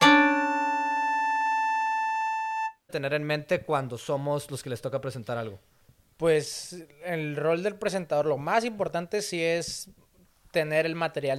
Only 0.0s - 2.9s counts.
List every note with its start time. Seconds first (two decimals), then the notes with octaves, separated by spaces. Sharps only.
0.01 C#4 D4 D5 A5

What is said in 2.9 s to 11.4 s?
tener en mente cuando somos los que les toca presentar algo? Pues el rol del presentador, lo más importante sí es tener el material